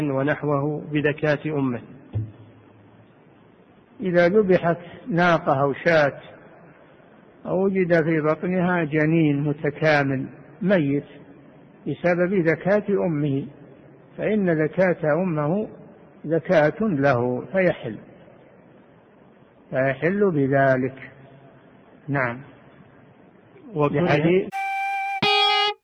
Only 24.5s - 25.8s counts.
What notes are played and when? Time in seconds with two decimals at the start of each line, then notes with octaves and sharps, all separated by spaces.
24.53 G5
25.24 G#4 G5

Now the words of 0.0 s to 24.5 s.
ونحوه بذكاة أمه. إذا ذبحت ناقة أو شاة أو وجد في بطنها جنين متكامل ميت بسبب ذكاة أمه فإن ذكاة أمه زكاة له فيحل. فيحل بذلك. نعم. لحديث,